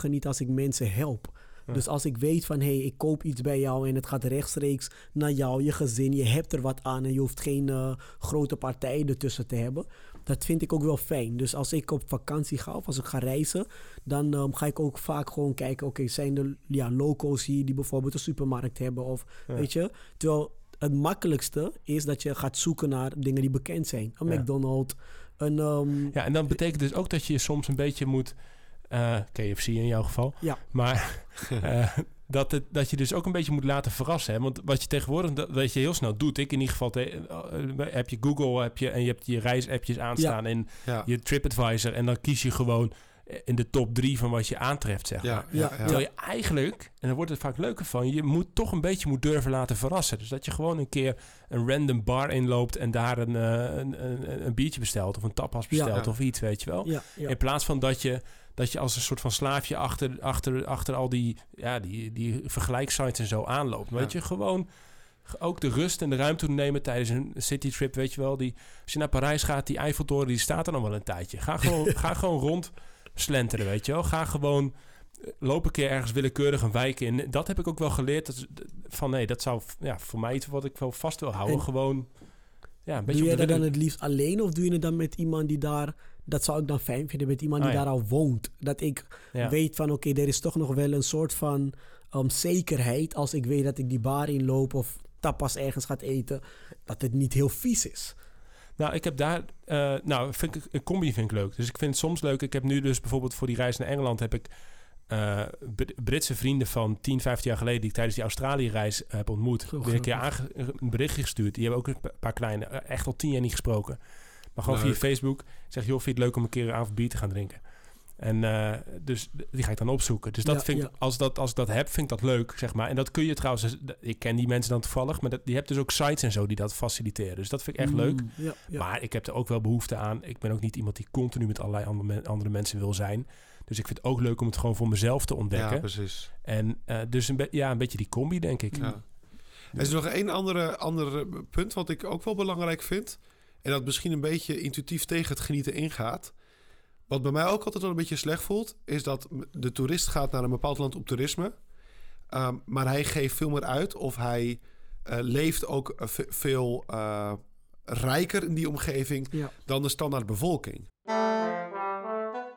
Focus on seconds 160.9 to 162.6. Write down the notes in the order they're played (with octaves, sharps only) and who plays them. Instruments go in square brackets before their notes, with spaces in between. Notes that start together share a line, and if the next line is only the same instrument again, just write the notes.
[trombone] G3 [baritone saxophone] A3
[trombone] F3
G3
A3
[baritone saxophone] B3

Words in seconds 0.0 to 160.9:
genieten als ik mensen help. Ja. Dus als ik weet van, hé, hey, ik koop iets bij jou en het gaat rechtstreeks naar jou, je gezin, je hebt er wat aan en je hoeft geen eh, grote partijen ertussen te hebben. Dat vind ik ook wel fijn. Dus als ik op vakantie ga of als ik ga reizen, dan ehm, ga ik ook vaak gewoon kijken, oké, zijn er ja, loco's hier die bijvoorbeeld een supermarkt hebben of, Ja. weet je. Terwijl het makkelijkste is dat je gaat zoeken naar dingen die bekend zijn. Een Ja. McDonald's, een... ehm, Ja, en dat betekent dus ook dat je soms een beetje moet... eh, KFC in jouw geval. Ja. Maar eh, dat, het, dat je dus ook een beetje moet laten verrassen. Hè? Want wat je tegenwoordig dat, dat je heel snel doet... Ik in ieder geval te- eh, heb je Google heb je, en je hebt je reisappjes aanstaan... en Ja. je TripAdvisor. En dan kies je gewoon... in de top drie van wat je aantreft, zeg maar. Ja, ja. Terwijl je eigenlijk, en dan wordt het vaak leuker van, je moet toch een beetje moet durven laten verrassen. Dus dat je gewoon een keer een random bar inloopt en daar een, een, een, een biertje bestelt of een tapas bestelt Ja. of iets, weet je wel. Ja, ja. In plaats van dat je, dat je als een soort van slaafje achter, achter, achter al die, ja, die, die vergelijkssites en zo aanloopt. Weet Ja. je, gewoon ook de rust en de ruimte nemen tijdens een citytrip, weet je wel. Die, als je naar Parijs gaat, die Eiffeltoren, die staat er nog wel een tijdje. Ga gewoon, ga gewoon rond slenteren, weet je wel. Ga gewoon eh, loop een keer ergens willekeurig een wijk in. Dat heb ik ook wel geleerd. Dat, van nee, dat zou ja, voor mij iets wat ik wel vast wil houden. En- gewoon ja, een beetje Doe de dat dan het liefst alleen of doe je het dan met iemand die daar... Dat zou ik dan fijn vinden met iemand die ja. daar al woont. Dat ik ja. weet van oké, er is toch nog wel een soort van um, zekerheid als ik weet dat ik die bar inloop of tapas ergens gaat eten, dat het niet heel vies is. Nou, ik heb daar... eh, nou, vind ik, een combi vind ik leuk. Dus ik vind het soms leuk. Ik heb nu dus bijvoorbeeld voor die reis naar Engeland... heb ik eh, Br- Britse vrienden van 10, 15 jaar geleden... die ik tijdens die Australië-reis heb ontmoet. Die een keer een berichtje gestuurd. Die hebben ook een pa- paar kleine... eh, echt al tien jaar niet gesproken. Maar gewoon Leuk. via Facebook. Zeg, joh, vind je het leuk om een keer een avond bier te gaan drinken? En eh, dus die ga ik dan opzoeken. Dus dat Ja, vind ik, ja. als, dat, als ik dat heb, vind ik dat leuk, zeg maar. En dat kun je trouwens... Ik ken die mensen dan toevallig... maar dat, die hebt dus ook sites en zo die dat faciliteren. Dus dat vind ik echt leuk. Mm, Ja, ja. Maar ik heb er ook wel behoefte aan. Ik ben ook niet iemand die continu met allerlei andere, andere mensen wil zijn. Dus ik vind het ook leuk om het gewoon voor mezelf te ontdekken. Ja, precies. en eh, dus een, be- ja, een beetje die combi, denk ik. Ja. Er is nog één andere, andere punt wat ik ook wel belangrijk vind. En dat misschien een beetje intuïtief tegen het genieten ingaat. Wat bij mij ook altijd wel een beetje slecht voelt, is dat de toerist gaat naar een bepaald land op toerisme. Ehm, maar hij geeft veel meer uit of hij eh, leeft ook eh, ve- veel eh, rijker in die omgeving Ja. dan de standaard bevolking.